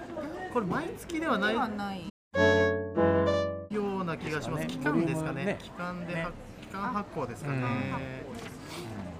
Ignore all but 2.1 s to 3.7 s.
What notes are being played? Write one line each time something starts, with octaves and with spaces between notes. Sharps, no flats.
F#2 D3 A3 C#5
F#2 E3 G#3
D5